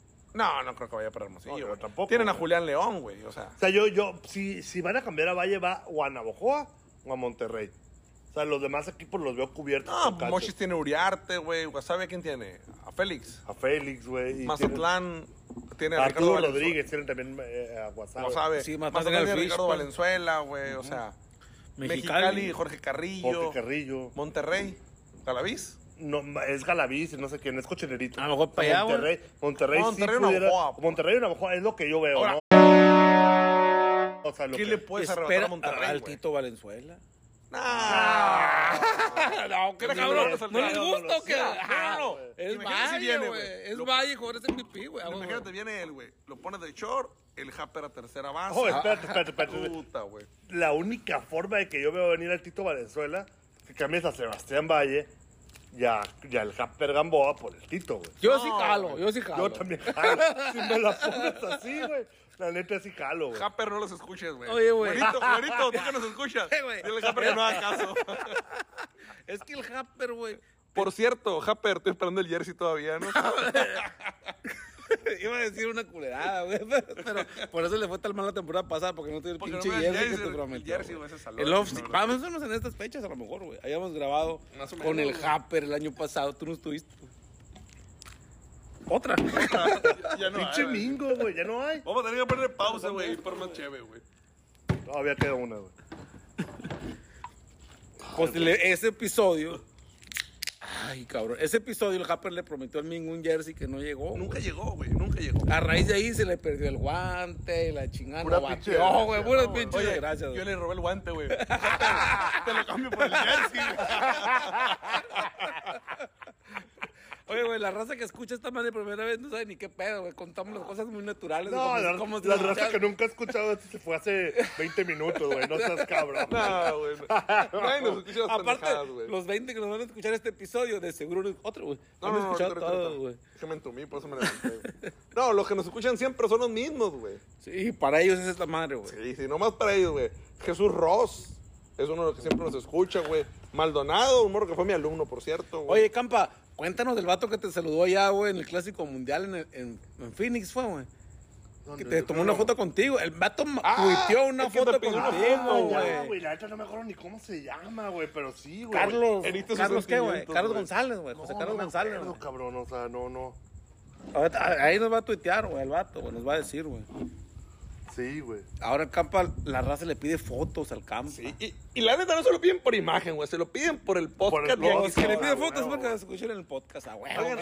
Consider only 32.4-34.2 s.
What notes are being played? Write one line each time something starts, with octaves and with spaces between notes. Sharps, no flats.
F#3 D4 C#5 D#5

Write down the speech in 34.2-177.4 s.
O sea, lo ¿qué que- le puedes arrebatar a Monterrey, al? Tito Valenzuela. Nah. no, que No, cabrón. no, ¿No les gusta o qué? no, Ah. Es Valle, viene, güey. Es Valle, jugador es MVP, güey. Ah. Imagínate, viene él, güey. Lo pone de short, el Happer a tercera base. Oh, espérate, espérate, espérate. Puta, güey. La única forma de que yo veo venir al Tito Valenzuela es que cambies a Sebastián Valle y a, y al Jasper Gamboa por el Tito, güey. Yo No, sí jalo, yo sí jalo. Yo también jalo. si me la pones así, güey. La neta sí jalo, güey. Happer no los escuches, güey. Oye, güey. Güerito, güerito, tú que nos escuchas. Güey. Dile Happer que no haga caso. Es que el Happer, güey. Por cierto, Happer, estoy esperando el jersey todavía, ¿no? Iba a decir una culerada, güey. Pero por eso le fue tan mal la temporada pasada, porque no tuve el Porque pinche no el jersey que jersey, te el prometió. jersey, güey, ese salón, El off no. Vamos a vernos en estas fechas, a lo mejor, güey. Habíamos grabado con el. Happer el año pasado. Tú no estuviste. Otra. ya no Pinche hay, mingo, güey. Ya no hay. Vamos a tener que poner pausa, güey, por más chévere, güey. Todavía queda una, güey. Pues ese episodio. Ay, cabrón. Ese episodio el Happer le prometió al Ming un jersey que no llegó. Nunca llegó, güey, nunca llegó. A raíz de ahí se le perdió el guante y la chingada. Pura no pinche desgracia, güey. Pura no, pinche Oye, desgracia, yo güey. le robé el guante, güey. Te lo cambio por el jersey, güey. Oye, güey, la raza que escucha esta madre primera vez no sabe ni qué pedo, güey. Contamos las cosas muy naturales. No, como- la, como si la nos raza que nunca ha escuchado esto se fue hace 20 minutos, güey. No seas cabrón. No, güey. no. Escucha las Aparte, güey. los 20 que nos van a escuchar este episodio, de seguro no- otro, güey. No, no, no, escuchado todos, ahorita. güey. Es que me entumí, por eso me levanté. No, los que nos escuchan siempre son los mismos, güey. Sí, para ellos es esta madre, güey. Sí, sí, nomás para ellos, güey. Jesús Ross es uno de los que siempre nos escucha, güey. Maldonado, un morro que fue mi alumno, por cierto, güey. Oye, Campa, cuéntanos del vato que te saludó allá, güey, en el Clásico Mundial en, el- en, en Phoenix, fue, güey. Que te tomó una foto contigo. El vato Ah, tuiteó una foto contigo, güey. la neta no me acuerdo ni cómo se llama, güey, pero sí, güey. Carlos, Carlos qué, güey? Carlos. González, güey. No, José no Carlos me González, acuerdo, güey. cabrón, o sea, no, no. Ahorita- Ahí nos va a tuitear, güey, el vato, güey. Nos va a decir, güey. Sí, güey. Ahora el Campa, la raza le pide fotos al Campa. Sí, y, y la neta no se lo piden por imagen, güey. Se lo piden por el podcast. Por el Los aquí, que le piden güey, fotos porque las escuchan en el podcast, ah, güey.